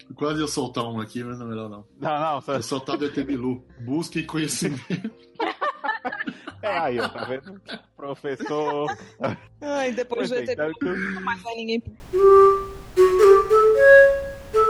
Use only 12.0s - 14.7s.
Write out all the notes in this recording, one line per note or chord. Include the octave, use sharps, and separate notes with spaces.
F#4
G4
F#4
A4
G4
A4
C#5
A4